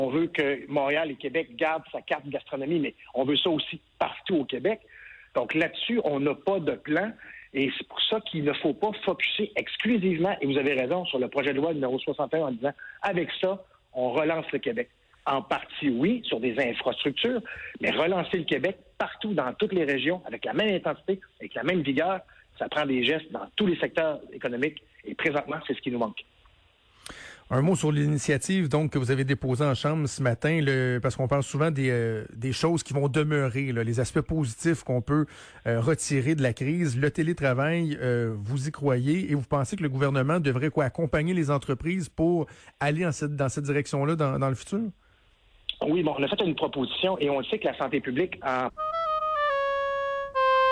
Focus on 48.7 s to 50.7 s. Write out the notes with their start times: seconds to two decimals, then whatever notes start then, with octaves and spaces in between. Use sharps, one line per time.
48.78 D#5
48.93 E5
49.06 D#5
49.21 D#5
49.36 D5
49.49 C#5
50.36 C5